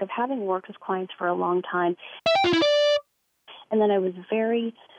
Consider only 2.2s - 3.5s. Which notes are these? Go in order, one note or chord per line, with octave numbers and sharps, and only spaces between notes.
E5
G5
F4
E4
D5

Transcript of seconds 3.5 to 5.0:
and then I was very